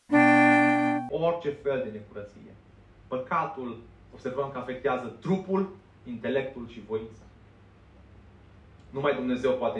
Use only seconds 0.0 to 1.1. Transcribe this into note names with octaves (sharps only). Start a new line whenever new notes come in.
B2 D4 G5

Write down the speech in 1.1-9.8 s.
orice fel de necurăție. Păcatul, observăm că afectează trupul, intelectul și voința. Numai Dumnezeu poate